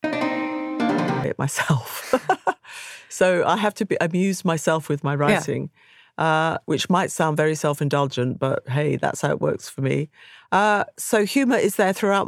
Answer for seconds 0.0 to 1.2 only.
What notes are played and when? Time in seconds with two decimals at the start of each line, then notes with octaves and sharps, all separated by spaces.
0.04 D#4
0.13 D4
0.21 C4 D#4
0.80 A#3 D4
0.89 D#3 G3
0.98 D3 F3
1.08 C3 D#3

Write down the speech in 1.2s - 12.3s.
it myself. so I have to be, amuse myself with my writing, yeah. uh, which might sound very self indulgent, but hey, that's how it works for me. Uh, so humor is there throughout